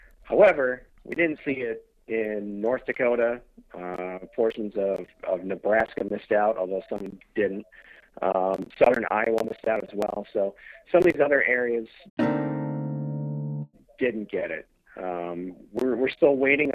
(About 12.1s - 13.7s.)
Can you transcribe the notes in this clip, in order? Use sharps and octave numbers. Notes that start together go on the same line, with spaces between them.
D3 A3 A#3 C4 D4 D#4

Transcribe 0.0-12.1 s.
However, we didn't see it in North Dakota. Uh, portions of, of Nebraska missed out, although some didn't. Um, southern Iowa missed out as well. So some of these other areas